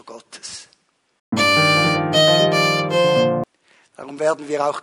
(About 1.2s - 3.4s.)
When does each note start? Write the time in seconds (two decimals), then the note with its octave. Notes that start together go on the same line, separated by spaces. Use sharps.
1.32 A2
1.37 G2 D5
1.56 D#3
1.75 F3
1.84 D#3
1.95 F3
2.13 D#3 D#5
2.27 F3
2.39 G3
2.52 D5
2.91 F3 C5
3.04 D3
3.16 A#2